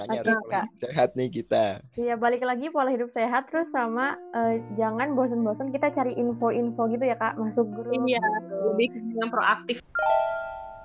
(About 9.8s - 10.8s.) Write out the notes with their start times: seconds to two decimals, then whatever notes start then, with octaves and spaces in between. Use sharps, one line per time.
9.95 F6
9.99 D#5
10.02 G5
10.06 A5
10.10 E5